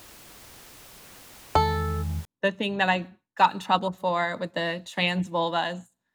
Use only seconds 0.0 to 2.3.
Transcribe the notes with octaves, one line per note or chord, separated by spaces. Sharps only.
E2 D#3 G#3 A4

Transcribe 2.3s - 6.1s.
the thing that I got in trouble for with the trans vulvas